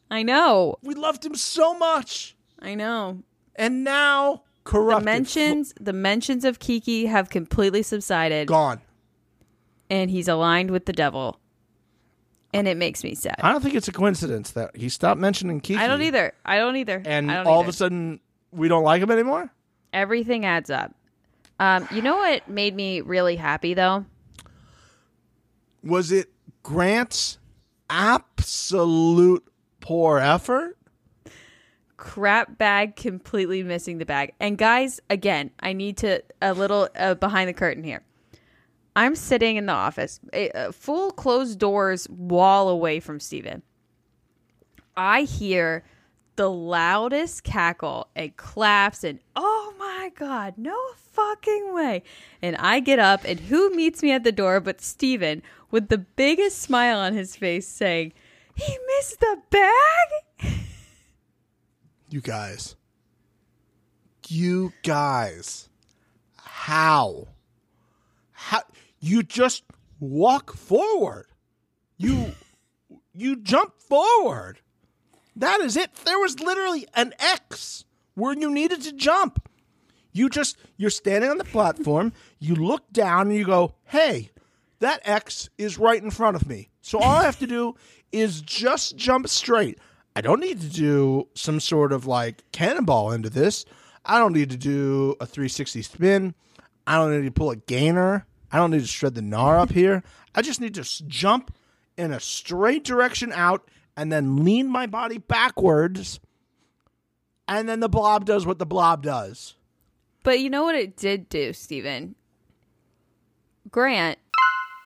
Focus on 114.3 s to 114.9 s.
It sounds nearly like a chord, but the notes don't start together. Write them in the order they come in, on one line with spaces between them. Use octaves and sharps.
E6 C6 F#6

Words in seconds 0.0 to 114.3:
I know. We loved him so much. I know. And now The mentions the mentions of Kiki have completely subsided gone. and he's aligned with the devil. And it makes me sad. I don't think it's a coincidence that he stopped mentioning Kiki. I don't either. I don't either. And don't all either. of a sudden we don't like him anymore? everything adds up. Um, you know what made me really happy though? Was it Grant's absolute poor effort? crap bag completely missing the bag. And guys, again, I need to a little uh, behind the curtain here. I'm sitting in the office, a, a full closed doors wall away from Steven. I hear the loudest cackle and claps and oh my god, no fucking way. And I get up and who meets me at the door but Steven with the biggest smile on his face saying, "He missed the bag?" You guys. You guys. How? How you just walk forward. You you jump forward. That is it. There was literally an X where you needed to jump. You just you're standing on the platform, you look down and you go, "Hey, that X is right in front of me." So all I have to do is just jump straight. I don't need to do some sort of like cannonball into this. I don't need to do a 360 spin. I don't need to pull a gainer. I don't need to shred the gnar up here. I just need to s- jump in a straight direction out and then lean my body backwards. And then the blob does what the blob does. But you know what it did do, Steven? Grant